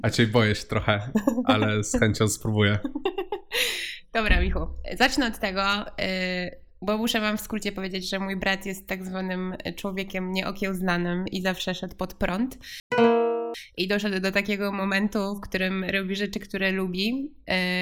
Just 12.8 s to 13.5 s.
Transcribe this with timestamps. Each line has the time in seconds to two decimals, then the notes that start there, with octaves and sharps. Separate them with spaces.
12.92 B4
12.98 A#3
13.04 E4